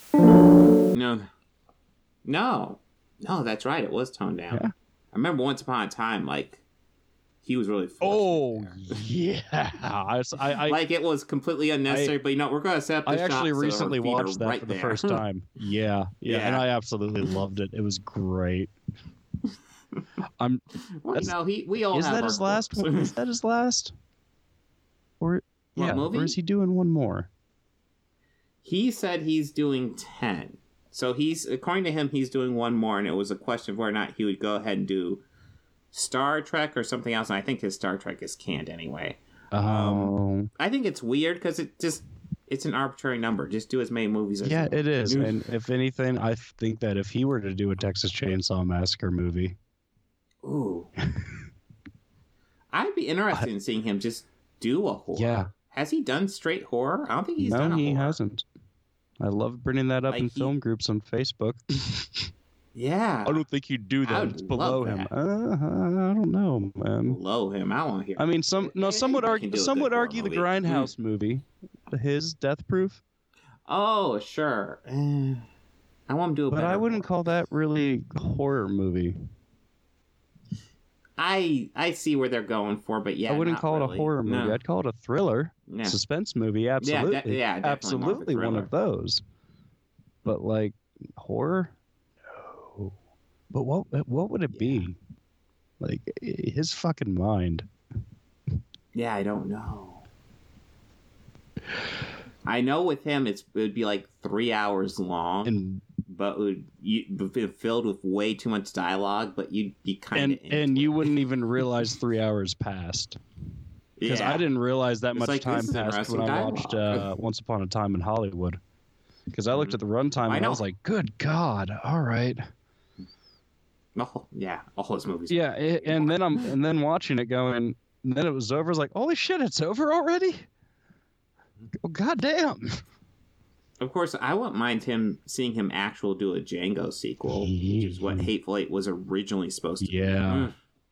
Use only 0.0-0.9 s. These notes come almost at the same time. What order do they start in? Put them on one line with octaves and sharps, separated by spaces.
D4 F3 A#3 A4 F#3